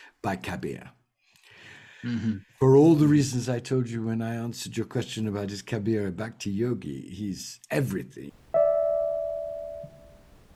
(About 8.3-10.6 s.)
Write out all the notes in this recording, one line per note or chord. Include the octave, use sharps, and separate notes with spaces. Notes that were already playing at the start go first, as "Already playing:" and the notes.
D5 E5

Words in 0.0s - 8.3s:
by Kabir. Mm-hmm. For all the reasons I told you when I answered your question about his Kabir Bhakti Yogi, he's everything.